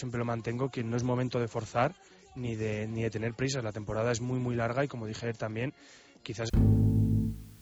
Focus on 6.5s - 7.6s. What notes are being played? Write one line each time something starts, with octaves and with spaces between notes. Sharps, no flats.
G#1 A2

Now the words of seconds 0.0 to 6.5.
siempre lo mantengo, que no es momento de forzar ni de, ni de tener prisas. La temporada es muy, muy larga y como dije ayer también, quizás